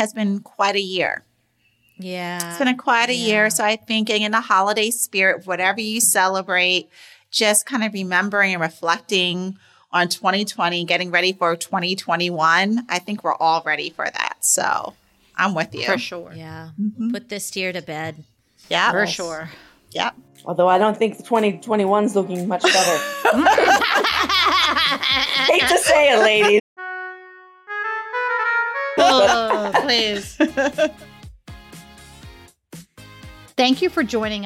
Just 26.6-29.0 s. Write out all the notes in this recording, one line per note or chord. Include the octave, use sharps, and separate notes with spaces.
F#4
G#4
A4
B4
A#4
A4
A#4
C#5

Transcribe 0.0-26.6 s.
has been quite a year. Yeah. It's been a quite a year. So I think getting in the holiday spirit, whatever you celebrate, just kind of remembering and reflecting on 2020, getting ready for 2021. I think we're all ready for that. So I'm with you. for sure. Yeah. Mm-hmm. Put this year to bed. Yeah. For sure. Yep. Although I don't think the 2021 is looking much better. Hate to say it, ladies.